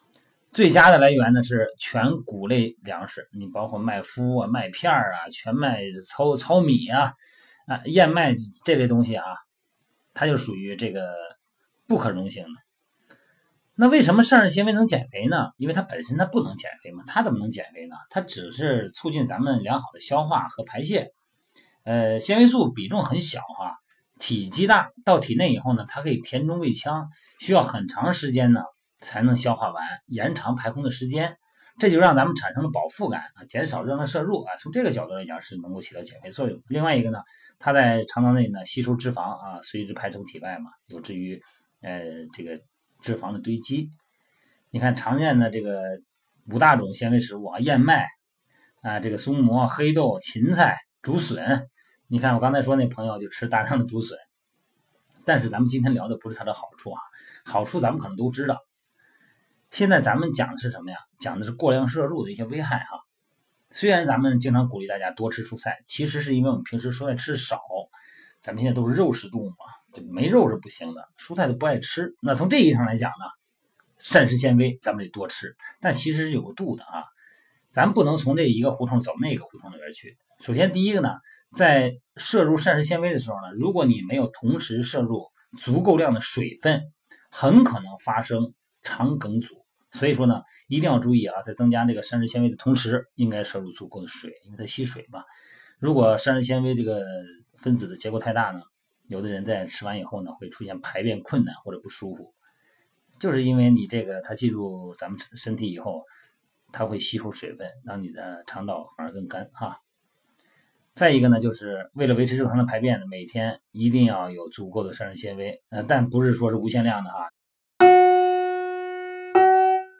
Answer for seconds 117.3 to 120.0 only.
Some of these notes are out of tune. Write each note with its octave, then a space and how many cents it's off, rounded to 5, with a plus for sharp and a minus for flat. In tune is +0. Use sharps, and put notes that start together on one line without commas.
F#4 -30
F#4 +30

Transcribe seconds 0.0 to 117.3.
最佳的来源呢是全谷类粮食，你包括麦麸啊、麦片啊、全麦糙糙米啊、啊燕麦这类东西啊，它就属于这个不可溶性的。那为什么膳食纤维能减肥呢？因为它本身它不能减肥嘛，它怎么能减肥呢？它只是促进咱们良好的消化和排泄。呃，纤维素比重很小哈。体积大到体内以后呢，它可以填充胃腔，需要很长时间呢才能消化完，延长排空的时间，这就让咱们产生了饱腹感啊，减少热量摄入啊。从这个角度来讲是能够起到减肥作用。另外一个呢，它在肠道内呢吸收脂肪啊，随之排成体外嘛，有助于呃这个脂肪的堆积。你看常见的这个五大种纤维食物啊，燕麦啊，这个松蘑、黑豆、芹菜、竹笋。你看，我刚才说那朋友就吃大量的竹笋，但是咱们今天聊的不是它的好处啊，好处咱们可能都知道。现在咱们讲的是什么呀？讲的是过量摄入的一些危害哈。虽然咱们经常鼓励大家多吃蔬菜，其实是因为我们平时蔬菜吃的少，咱们现在都是肉食动物嘛，就没肉是不行的，蔬菜都不爱吃。那从这意义上来讲呢，膳食纤维咱们得多吃，但其实是有个度的啊，咱不能从这一个胡同走那个胡同里边去。首先第一个呢。在摄入膳食纤维的时候呢，如果你没有同时摄入足够量的水分，很可能发生肠梗阻。所以说呢，一定要注意啊，在增加这个膳食纤维的同时，应该摄入足够的水，因为它吸水嘛。如果膳食纤维这个分子的结构太大呢，有的人在吃完以后呢，会出现排便困难或者不舒服，就是因为你这个它进入咱们身体以后，它会吸收水分，让你的肠道反而更干哈。再一个呢，就是为了维持正常的排便呢，每天一定要有足够的膳食纤维，呃，但不是说是无限量的哈。